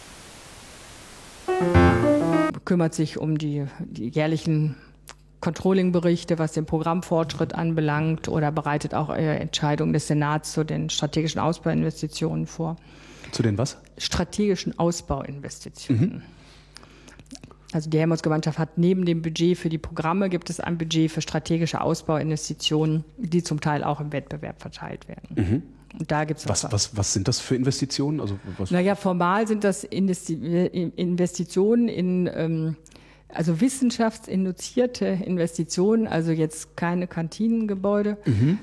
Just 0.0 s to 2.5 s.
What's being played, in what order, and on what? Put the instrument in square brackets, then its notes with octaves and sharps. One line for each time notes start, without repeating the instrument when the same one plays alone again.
[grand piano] F#4
F3
F2
A#2
D4
E3
D#4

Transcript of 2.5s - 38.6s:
kümmert sich um die, die jährlichen Controlling-Berichte, was den Programmfortschritt anbelangt oder bereitet auch äh, Entscheidungen des Senats zu den strategischen Ausbauinvestitionen vor. Zu den was? Strategischen Ausbauinvestitionen. Also die Helmholtz-Gemeinschaft hat neben dem Budget für die Programme gibt es ein Budget für strategische Ausbauinvestitionen, die zum Teil auch im Wettbewerb verteilt werden. Und da gibt es Was, was, was sind das für Investitionen? Also was, naja, formal sind das Investi Investitionen in, ähm, also wissenschaftsinduzierte Investitionen, also jetzt keine Kantinengebäude,